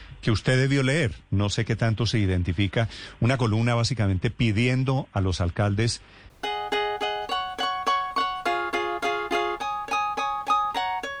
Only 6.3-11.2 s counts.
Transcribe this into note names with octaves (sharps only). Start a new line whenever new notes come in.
G#4 D#5 F#5
G#4 D#5 F#5
G#4 D#5 F#5
C#5 F#5 C#6
C#5 F#5 C#6
C#5 F#5 C#6
C#5 F#5 C#6
F4 G#4 C#5 F5
F4 G#4 C#5 F5
F4 G#4 C#5 F5
F4 G#4 C#5 F5
C#5 G#5 D#6
C#5 G#5 D#6
C#5 G#5 D#6
C#5 G#5 D#6
C#5 F#5 A#5
C#5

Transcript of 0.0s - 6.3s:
que usted debió leer, no sé qué tanto se identifica, una columna básicamente pidiendo a los alcaldes